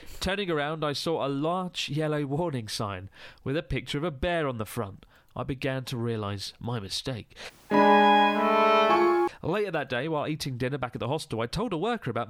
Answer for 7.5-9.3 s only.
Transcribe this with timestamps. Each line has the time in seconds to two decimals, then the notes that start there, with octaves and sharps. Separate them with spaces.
7.71 G#3 D4 G#5 B5
8.36 A3
8.89 F4 G#5 C#6